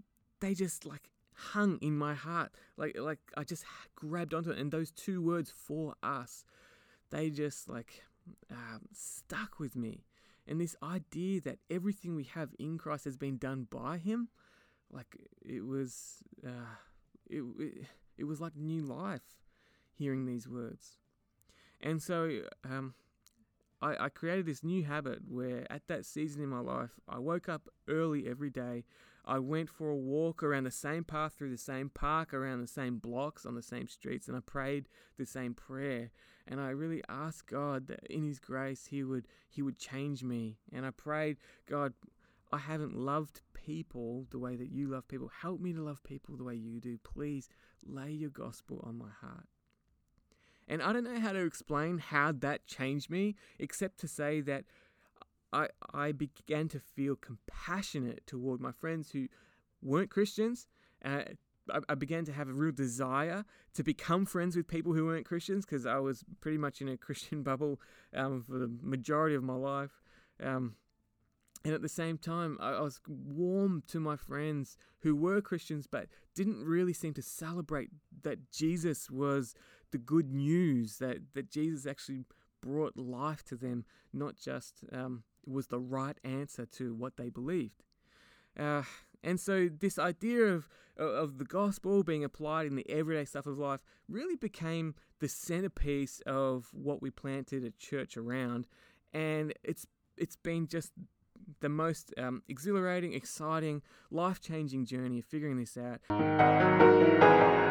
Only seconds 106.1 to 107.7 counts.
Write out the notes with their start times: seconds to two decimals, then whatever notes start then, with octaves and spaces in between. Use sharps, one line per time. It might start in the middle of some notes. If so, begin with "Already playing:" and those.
Already playing: G#2
106.19 D#3
106.39 G#1 D#5 F#5
106.60 F#3
106.80 G#2 F#4 A#4
107.01 E3
107.21 G#1 G#4 B4
107.41 G#1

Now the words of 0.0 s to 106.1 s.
They just like hung in my heart. Like like I just grabbed onto it. And those two words for us, they just like uh, stuck with me. And this idea that everything we have in Christ has been done by Him like it was uh, it, it, it was like new life hearing these words. And so um, I, I created this new habit where at that season in my life i woke up early every day. I went for a walk around the same path through the same park around the same blocks on the same streets and i prayed the same prayer. And i really asked god that in his grace he would he would change me. And i prayed god I haven't loved people the way that you love people. Help me to love people the way you do. Please lay your gospel on my heart. And I don't know how to explain how that changed me, except to say that I, I began to feel compassionate toward my friends who weren't Christians. Uh, I, I began to have a real desire to become friends with people who weren't Christians because I was pretty much in a Christian bubble um, for the majority of my life. Um, and at the same time, I, was warm to my friends who were Christians but didn't really seem to celebrate that Jesus was the good news, that, that Jesus actually brought life to them, not just um, was the right answer to what they believed. Uh, and so this idea of of the gospel being applied in the everyday stuff of life really became the centerpiece of what we planted a church around, and it's it's been just the most um, exhilarating, exciting, life changing journey of figuring this out.